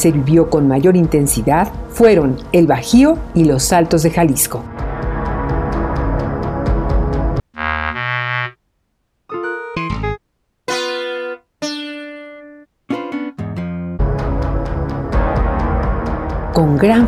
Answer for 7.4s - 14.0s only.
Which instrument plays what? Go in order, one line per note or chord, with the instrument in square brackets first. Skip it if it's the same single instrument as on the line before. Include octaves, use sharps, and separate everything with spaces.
[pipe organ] D#2
B2
[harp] F4 A4 D#6
[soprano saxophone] A#4 [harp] F#6
[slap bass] E3 [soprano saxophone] C6
[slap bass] D1 G#1
[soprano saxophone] G#4
[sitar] B3 F4 B4
D4
[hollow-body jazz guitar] C#4 D4 F4 A4 B4 C5
B3 C#4 D4
E2 G#2
F2 F3